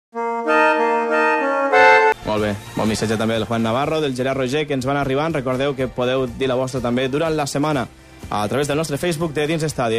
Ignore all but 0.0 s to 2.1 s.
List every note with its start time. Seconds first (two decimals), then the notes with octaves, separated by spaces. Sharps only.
0.15 A#3
0.46 D#4 A#4 D#5 A5
0.78 A#3
1.08 D#4 A#4 D#5 A5
1.41 C#4
1.72 A4 C5 F#5 A5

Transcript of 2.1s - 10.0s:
Molt bé. Bon missatge també del Juan Navarro, del Gerard Roger, que ens van arribant. Recordeu que podeu dir la vostra també durant la setmana a través del nostre Facebook de Dins Estadi.